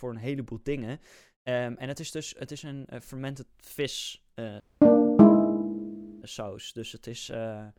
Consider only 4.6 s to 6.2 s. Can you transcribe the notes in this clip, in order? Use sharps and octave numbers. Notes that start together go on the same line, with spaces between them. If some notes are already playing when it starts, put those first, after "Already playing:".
A#3 D4
G#3 E4